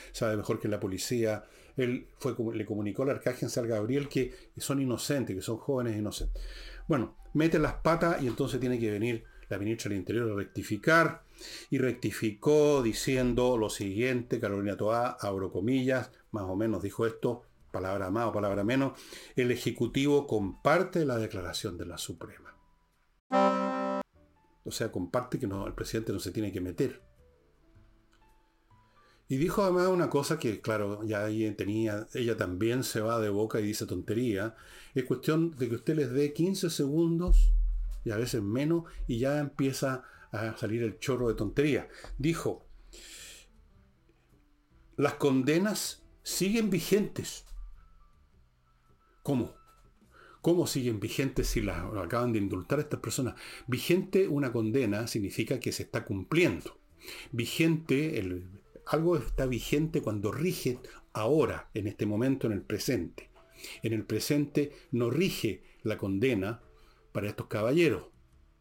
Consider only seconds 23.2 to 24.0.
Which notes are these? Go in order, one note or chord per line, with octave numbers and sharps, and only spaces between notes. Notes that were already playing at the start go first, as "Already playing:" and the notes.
G3 C4
G3
G3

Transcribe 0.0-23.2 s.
sabe mejor que la policía. Él fue, le comunicó al arcángel San Gabriel que son inocentes, que son jóvenes inocentes. Bueno, mete las patas y entonces tiene que venir la ministra del Interior rectificar. Y rectificó diciendo lo siguiente, Carolina Toá, abro comillas, más o menos dijo esto, palabra más o palabra menos, el Ejecutivo comparte la declaración de la Suprema.